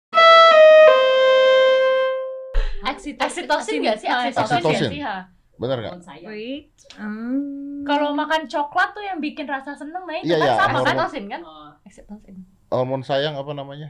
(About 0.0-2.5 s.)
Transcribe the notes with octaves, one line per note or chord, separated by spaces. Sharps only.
E5
D#5
C5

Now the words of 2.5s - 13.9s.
nggak sih? Oksitosin Oksitosin. nggak sih? ha? Benar nggak? Teman saya. Wait. Hmm. Kalau makan coklat tuh yang bikin rasa seneng, nah itu Iya, kan iya, sama kan? hormon. Oksitosin kan? Oh. Oksitosin. Hormon sayang apa namanya?